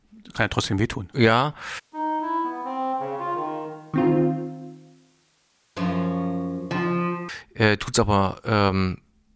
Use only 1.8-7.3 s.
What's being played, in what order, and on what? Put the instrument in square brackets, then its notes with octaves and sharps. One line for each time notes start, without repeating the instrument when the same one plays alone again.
[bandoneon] D#4
E4
B3
C4
C#3
F4
D#3
[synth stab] D#3 C4 F4
[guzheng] F#2 F3 C#5
[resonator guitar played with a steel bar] F3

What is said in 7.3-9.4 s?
äh, tut's aber ähm,